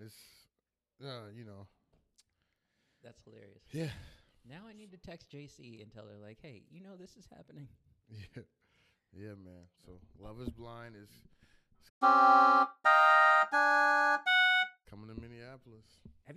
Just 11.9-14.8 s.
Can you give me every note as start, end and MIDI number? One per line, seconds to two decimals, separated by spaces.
12.02 12.63 60
12.02 12.63 61
12.02 12.63 67
12.85 13.42 75
12.85 13.42 77
12.85 13.42 79
12.85 13.42 82
13.52 14.15 62
13.52 14.15 80
14.26 14.62 78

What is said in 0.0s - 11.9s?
It's uh, you know, That's hilarious. yeah, Now I need to text JC and tell her like, hey, you know this is happening. yeah, yeah, man. So Love Is Blind is is